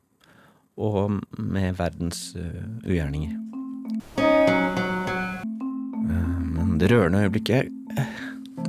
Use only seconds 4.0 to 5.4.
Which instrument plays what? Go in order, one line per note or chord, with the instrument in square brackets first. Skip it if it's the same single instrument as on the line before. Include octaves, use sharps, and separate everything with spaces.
[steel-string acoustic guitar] C#4 [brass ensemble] D#4
[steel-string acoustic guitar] F#3
F#3
F#3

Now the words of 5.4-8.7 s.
Eh, men det rørende øyeblikket, eh,